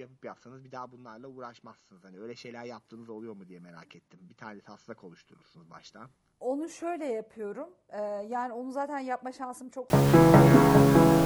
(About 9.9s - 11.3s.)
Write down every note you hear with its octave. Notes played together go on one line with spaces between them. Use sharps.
C#2
E3
C#2
C#3
C#2
E3